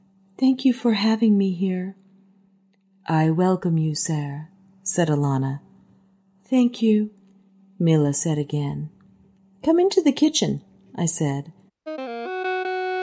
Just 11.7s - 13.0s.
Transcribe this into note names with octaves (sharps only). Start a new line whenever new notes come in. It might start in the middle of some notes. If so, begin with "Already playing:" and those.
D#4
C4
A#3
F#4
F#4
F#4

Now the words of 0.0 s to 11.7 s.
thank you for having me here. I welcome you, sir, said Alana. Thank you, Mila said again. Come into the kitchen, I said.